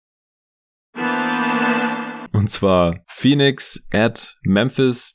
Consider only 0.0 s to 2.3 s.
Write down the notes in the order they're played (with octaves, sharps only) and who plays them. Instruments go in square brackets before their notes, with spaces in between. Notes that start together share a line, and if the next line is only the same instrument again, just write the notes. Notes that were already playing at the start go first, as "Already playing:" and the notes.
[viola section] E3 A#3 B3 D4 C5 A5